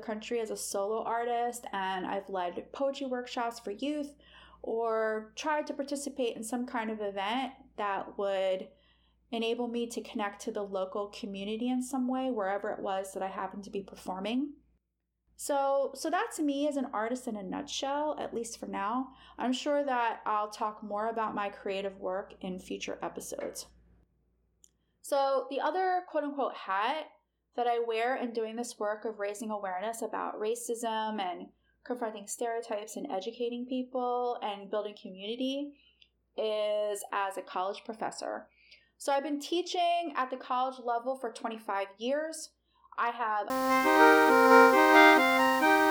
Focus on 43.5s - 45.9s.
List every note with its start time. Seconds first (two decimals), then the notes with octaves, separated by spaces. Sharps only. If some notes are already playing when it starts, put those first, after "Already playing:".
Already playing: C4
43.69 C5
43.84 D#4 G4
43.99 A#4
44.28 C4 A#4
44.50 A#4
44.72 D#4 G4 C5
44.94 F5
45.16 C4 F5
45.39 A#5
45.61 D#4 G4 G5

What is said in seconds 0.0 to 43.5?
country as a solo artist, and I've led poetry workshops for youth or tried to participate in some kind of event that would enable me to connect to the local community in some way, wherever it was that I happened to be performing. So, so that's me as an artist in a nutshell, at least for now. I'm sure that I'll talk more about my creative work in future episodes. So, the other quote unquote hat that I wear in doing this work of raising awareness about racism and confronting stereotypes and educating people and building community is as a college professor. So I've been teaching at the college level for 25 years. I have